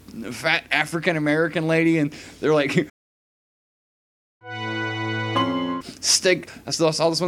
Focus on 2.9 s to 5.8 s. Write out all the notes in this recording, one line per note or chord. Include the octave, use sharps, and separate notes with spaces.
A2 B4 F#5
F2 C#4 C6 F#7